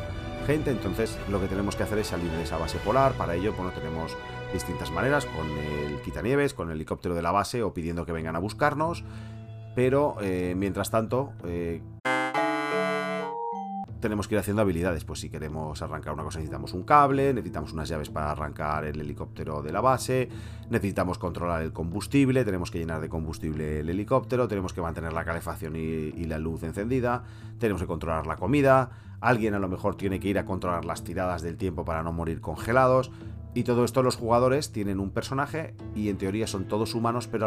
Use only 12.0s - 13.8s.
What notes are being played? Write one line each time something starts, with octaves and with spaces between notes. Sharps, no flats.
C3 D#4 G5 A5
D3 D#4 E5 G#5
F#3 A4 E5
A#4 G#5 A#5
G3 G5